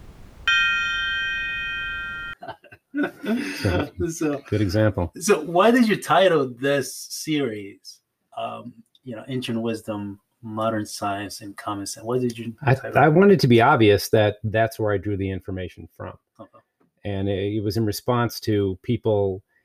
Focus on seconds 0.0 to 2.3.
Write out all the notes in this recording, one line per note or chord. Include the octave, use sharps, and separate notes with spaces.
F6 G6 A#6 D#7 G7